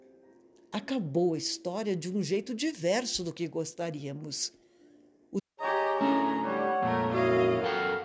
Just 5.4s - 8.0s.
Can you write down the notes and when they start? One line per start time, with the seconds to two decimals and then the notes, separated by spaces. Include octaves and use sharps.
5.60 G4 G#4 C#5 D#5 A#5
6.01 A3 C#4 D4 E4 A#4 A#5
6.43 G3 C#5 F#5
6.82 F2 A#2 A3 A#4
7.13 F#2 E4 F#4 C#5 D#5 F5
7.62 F#2 F#4 A4 A#4 F5 G5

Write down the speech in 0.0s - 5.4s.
Acabou a história de um jeito diverso do que gostaríamos o